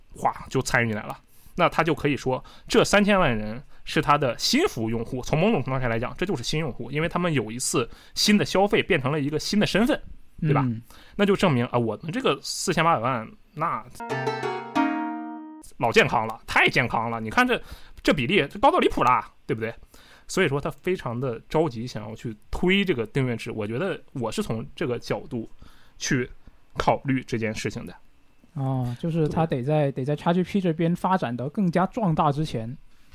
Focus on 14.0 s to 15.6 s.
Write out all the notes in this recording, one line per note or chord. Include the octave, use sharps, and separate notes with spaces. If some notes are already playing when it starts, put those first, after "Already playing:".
Already playing: A#3
C3 G4 A4
G4 A4
A#3 F#4 G#4
A#3 C#4 D#4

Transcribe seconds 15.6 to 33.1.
老健康了，太健康了，你看这这比例这高到离谱啦，对不对？所以说他非常的着急，想要去推这个订阅制。我觉得我是从这个角度去考虑这件事情的。哦，就是他得在得在 XGP 这边发展的更加壮大之前，